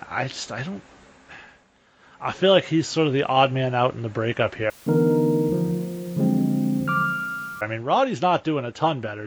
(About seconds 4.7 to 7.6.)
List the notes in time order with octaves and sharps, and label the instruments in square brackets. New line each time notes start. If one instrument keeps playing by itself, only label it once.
[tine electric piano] D3 E3 A3 B3 D#4 A#4
F3
D3 F3 F#3 G#3 C4
D6 F6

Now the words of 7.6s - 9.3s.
I mean, Roddy's not doing a ton better.